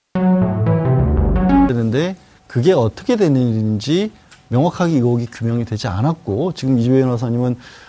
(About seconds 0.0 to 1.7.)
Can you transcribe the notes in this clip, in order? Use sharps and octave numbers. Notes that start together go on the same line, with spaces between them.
F#3
A2
E3
C3
D2
G1
F#3
C#4